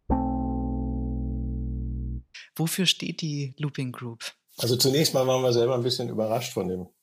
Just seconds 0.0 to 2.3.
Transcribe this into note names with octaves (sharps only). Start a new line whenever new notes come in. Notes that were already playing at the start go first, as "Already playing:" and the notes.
B1 A3 C4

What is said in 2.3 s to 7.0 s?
Wofür steht die Looping Group? Also zunächst mal waren wir selber ein bisschen überrascht von dem,